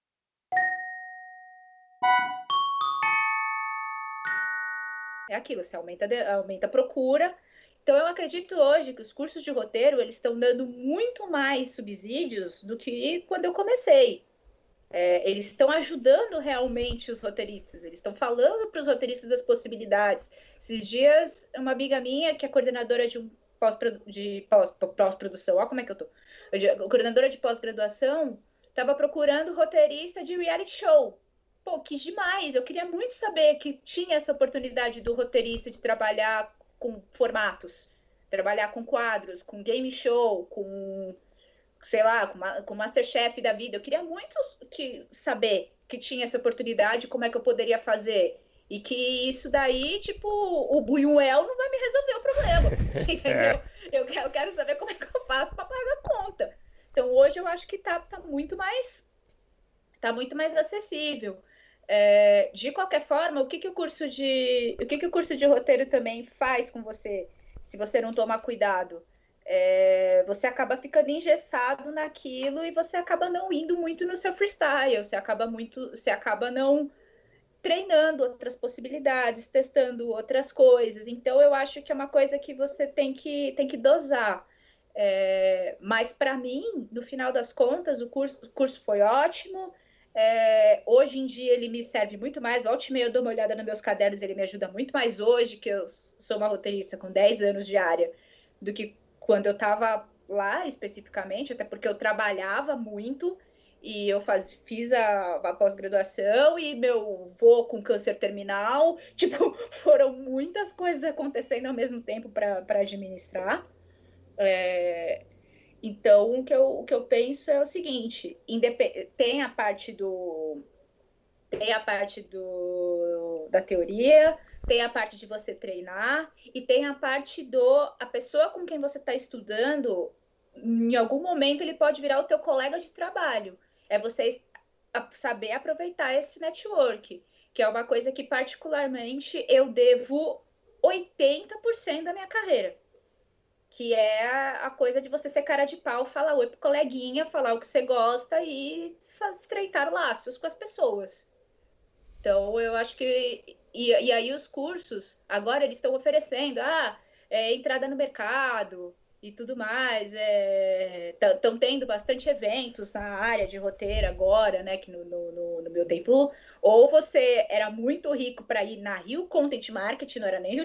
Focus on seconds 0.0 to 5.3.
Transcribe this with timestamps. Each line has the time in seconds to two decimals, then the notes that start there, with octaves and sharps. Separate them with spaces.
0.52 F#5 A#6
2.03 F#5 B5
2.50 C#6
2.81 D#6
3.03 A5 A6 C#7
4.25 F#6 A#6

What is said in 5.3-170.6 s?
É aquilo, você aumenta, de... aumenta a procura. Então eu acredito hoje que os cursos de roteiro eles estão dando muito mais subsídios do que quando eu comecei. É, eles estão ajudando realmente os roteiristas, eles estão falando para os roteiristas das possibilidades. Esses dias, uma amiga minha, que é coordenadora de um pós-produção, olha como é que eu tô. Coordenadora de pós-graduação, estava procurando roteirista de reality show. Pô, quis demais. Eu queria muito saber que tinha essa oportunidade do roteirista de trabalhar com formatos, trabalhar com quadros, com game show, com sei lá, com, com Masterchef da vida. Eu queria muito que, saber que tinha essa oportunidade, como é que eu poderia fazer. E que isso daí, tipo, o Buñuel não vai me resolver o problema. Entendeu? Eu, quero, eu quero saber como é que eu faço para pagar a conta. Então hoje eu acho que tá, tá muito mais tá muito mais acessível. É, de qualquer forma, o que, que o curso de o que, que o curso de roteiro também faz com você, se você não tomar cuidado? É, você acaba ficando engessado naquilo e você acaba não indo muito no seu freestyle, você acaba muito, você acaba não treinando outras possibilidades, testando outras coisas. Então eu acho que é uma coisa que você tem que tem que dosar. É, mas para mim, no final das contas, o curso, o curso foi ótimo. É, hoje em dia ele me serve muito mais. Volte e meia eu dou uma olhada nos meus cadernos, ele me ajuda muito mais hoje, que eu sou uma roteirista com 10 anos de área, do que quando eu estava lá especificamente, até porque eu trabalhava muito e eu faz, fiz a, a pós-graduação e meu vô com câncer terminal, tipo, foram muitas coisas acontecendo ao mesmo tempo para administrar. É, então, o que, eu, o que eu penso é o seguinte: tem a parte do. Tem a parte do, da teoria, tem a parte de você treinar e tem a parte do a pessoa com quem você está estudando, em algum momento ele pode virar o teu colega de trabalho. É você saber aproveitar esse network, que é uma coisa que particularmente eu devo 80% da minha carreira. que é a coisa de você ser cara de pau, falar oi pro coleguinha, falar o que você gosta e estreitar laços com as pessoas. Então, eu acho que. E, e aí, os cursos, agora eles estão oferecendo, ah, é, entrada no mercado e tudo mais. Estão é, tendo bastante eventos na área de roteiro agora, né? Que no, no, no meu tempo. Ou você era muito rico para ir na Rio Content Marketing, não era nem Rio